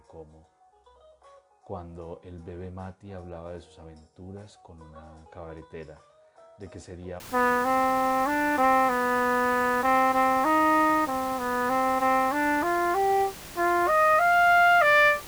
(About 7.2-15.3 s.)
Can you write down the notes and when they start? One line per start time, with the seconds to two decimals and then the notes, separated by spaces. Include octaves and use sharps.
7.33 B3
7.65 C4
8.26 D4
8.58 C4
8.89 B3
9.83 C4
10.13 C4
10.44 D#4
11.07 C4
11.39 B3
11.69 C4
12.00 C4
12.32 D4
12.63 F4
12.94 G4
13.57 F4
13.88 D#5
14.19 F5
14.81 D5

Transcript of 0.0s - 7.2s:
cómo. Cuando el bebé Mati hablaba de sus aventuras con una cabaretera, de que sería